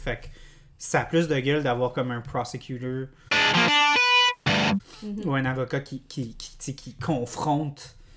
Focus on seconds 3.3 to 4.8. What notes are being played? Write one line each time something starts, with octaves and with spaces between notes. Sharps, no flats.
G#3 D4
F3 A#3
D4
B4
D2 G2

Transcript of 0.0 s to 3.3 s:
Fait que ça a plus de gueule d'avoir comme un prosecutor